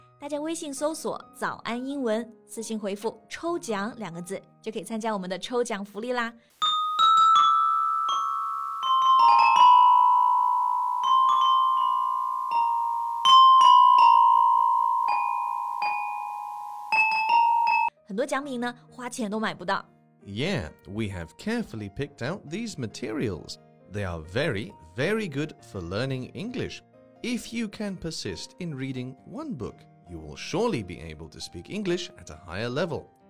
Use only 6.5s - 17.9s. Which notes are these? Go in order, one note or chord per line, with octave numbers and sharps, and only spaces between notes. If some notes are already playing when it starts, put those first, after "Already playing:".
D#6
E6
E6
D6
C#6
C6
C6
A#5
G#5
A5
B5
C6
D6
C6
B5
A#5
C6
B5
A#5
G#5
G#5
A5
A5
A#5
A5